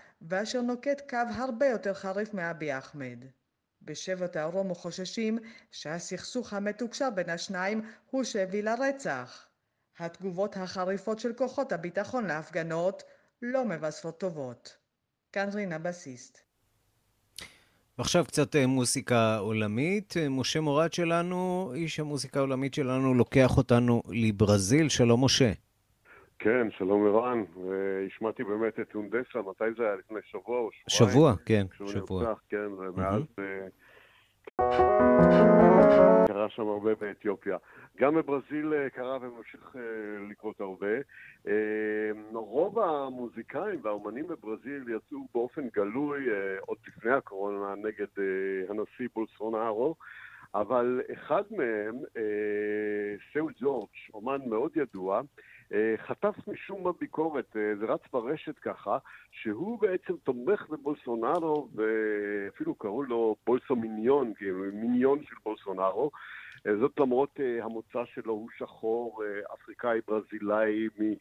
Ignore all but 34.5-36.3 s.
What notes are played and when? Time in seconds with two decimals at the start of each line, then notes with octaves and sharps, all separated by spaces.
34.59 B2 F#4
34.79 F#4
34.88 G#3
35.00 B3
35.19 F3
35.39 A3
35.59 F3 A3
35.69 F#3
35.78 G#3 C#4
35.98 F#3
36.08 A3